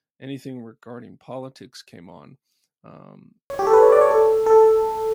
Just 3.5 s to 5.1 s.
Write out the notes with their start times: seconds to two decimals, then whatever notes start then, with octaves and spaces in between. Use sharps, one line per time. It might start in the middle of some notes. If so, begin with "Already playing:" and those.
Already playing: C#5
3.59 G4
3.67 A4
3.73 B4
3.83 C#5
3.92 D5
4.01 C#5
4.11 A4
4.46 A4